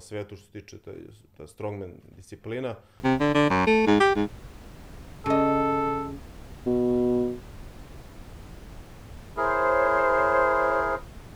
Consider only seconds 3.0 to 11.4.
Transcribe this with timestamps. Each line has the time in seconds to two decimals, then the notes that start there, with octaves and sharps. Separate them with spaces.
3.04 C3
3.20 D3
3.34 D3
3.50 F#2
3.66 A3
3.86 G#2
4.00 G4
4.15 G#2
5.26 C#3 A4 D#5
6.66 B2
9.37 E4 G#4 A#4 C5 C#5